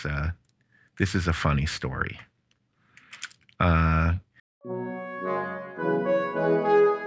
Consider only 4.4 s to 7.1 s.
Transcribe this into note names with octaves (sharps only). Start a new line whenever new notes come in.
B2 F#3 C#5
F#2 C#3 G#3
E2 C#3 F#3 B4
C#5
E2 E3 G#3 B4
G#4